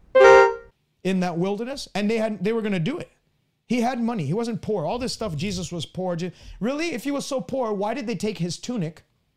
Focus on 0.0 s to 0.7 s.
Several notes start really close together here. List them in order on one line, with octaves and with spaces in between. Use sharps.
C5 G4 A#4